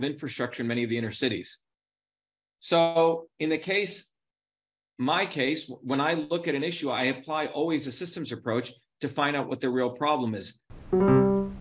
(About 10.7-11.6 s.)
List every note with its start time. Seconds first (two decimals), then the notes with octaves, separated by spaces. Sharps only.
10.93 F#3
11.00 G3
11.08 C3
11.15 G3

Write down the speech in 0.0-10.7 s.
of infrastructure in many of the inner cities. So in the case, my case, when I look at an issue, I apply always a systems approach to find out what the real problem is.